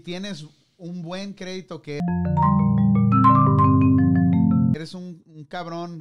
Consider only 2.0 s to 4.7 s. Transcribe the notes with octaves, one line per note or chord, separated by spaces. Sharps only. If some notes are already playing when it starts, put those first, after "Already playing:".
Already playing: F3
F2
D3
A#5
G3 C6
A#2
G3
A#2
C4 E6
C6
D3
D6
G2
C6
C4
C4
F3
F3
A3
C3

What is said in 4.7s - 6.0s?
eres un, un cabrón